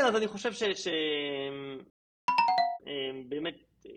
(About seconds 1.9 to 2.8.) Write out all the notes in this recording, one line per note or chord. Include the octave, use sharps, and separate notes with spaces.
B5
A#5
F#5
F5